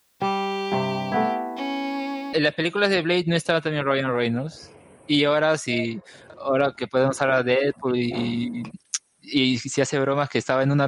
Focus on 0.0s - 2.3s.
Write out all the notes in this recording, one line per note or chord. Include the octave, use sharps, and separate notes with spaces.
G3 G4
G2 C3
A3 B3 E4
C#4